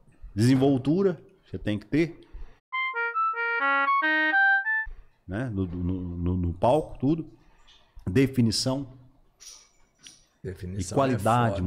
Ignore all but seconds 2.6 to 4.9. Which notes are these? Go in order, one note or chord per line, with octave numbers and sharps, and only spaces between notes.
C6
A#4
E6
A#4
C#4
C#6
D#4
G5
A5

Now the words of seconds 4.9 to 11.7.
né? No, no- no- no palco, tudo. Definição e Definição qualidade é foda, hein?